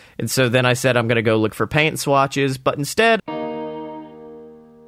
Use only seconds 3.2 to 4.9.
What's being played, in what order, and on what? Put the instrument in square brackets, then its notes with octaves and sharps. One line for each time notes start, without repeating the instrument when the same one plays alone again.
[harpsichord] D#2 D#3 A#3 [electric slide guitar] D#4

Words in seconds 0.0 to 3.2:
And so then I said I'm going to go look for paint swatches, but instead